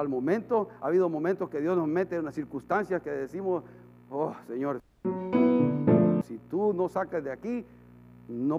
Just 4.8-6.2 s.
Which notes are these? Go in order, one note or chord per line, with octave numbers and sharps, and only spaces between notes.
F#3
B3 E4
D3
F3 A3 D4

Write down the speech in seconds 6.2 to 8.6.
si tú no sacas de aquí, no